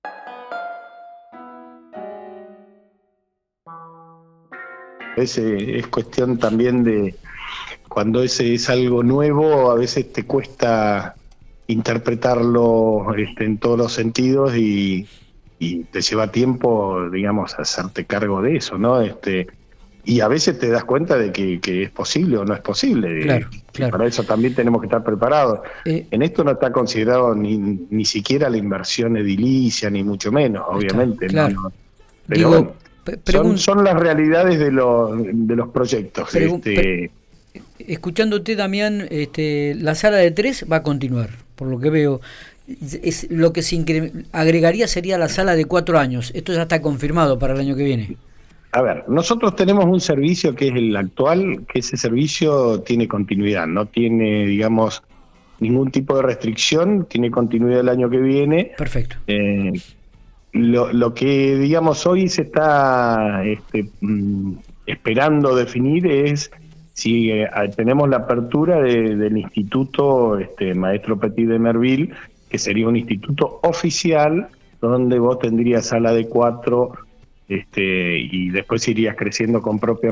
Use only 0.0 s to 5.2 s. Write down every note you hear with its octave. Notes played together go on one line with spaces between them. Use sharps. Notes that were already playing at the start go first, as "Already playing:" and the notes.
G#5
B3
F5
B3 E4
G3 G#3 F#4 D#5
E3
C4 F4 F#4 A#4
A#3 E4 F4 G4 D5 F5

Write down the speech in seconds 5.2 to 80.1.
es, es cuestión también de cuando ese es algo nuevo, a veces te cuesta interpretarlo este, en todos los sentidos y, y te lleva tiempo, digamos, hacerte cargo de eso, ¿no? Este, y a veces te das cuenta de que, es posible o no es posible. Claro, Para eso también tenemos que estar preparados. Eh, en esto no está considerado ni, ni siquiera la inversión edilicia, ni mucho menos, obviamente. pero son, son, las realidades de los, de los proyectos. este, escuchándote, Damián, este, la sala de tres va a continuar, por lo que veo es, lo que se agregaría sería la sala de cuatro años. Esto ya está confirmado para el año que viene. A ver, nosotros tenemos un servicio que es el actual, que ese servicio tiene continuidad, no tiene, digamos, ningún tipo de restricción, tiene continuidad el año que viene. Perfecto. Eh, lo, que, digamos, hoy se está este, mm, esperando definir es si eh, tenemos la apertura del Instituto este, Maestro Petit de Merville que sería un instituto oficial donde vos tendrías sala de cuatro este, y después irías creciendo con propia